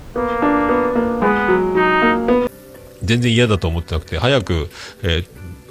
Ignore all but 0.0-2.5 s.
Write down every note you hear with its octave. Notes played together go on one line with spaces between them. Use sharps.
A#3 B3
D4
B3
A#3
G#3 B3
F#3
F#3 D#4
A#3
B3